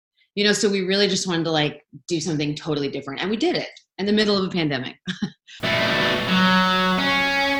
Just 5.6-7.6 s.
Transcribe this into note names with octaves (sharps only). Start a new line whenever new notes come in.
B2 A3
F#3
C#4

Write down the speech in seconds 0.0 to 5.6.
you know, so we really just wanted to like do something totally different. And we did it in the middle of a pandemic.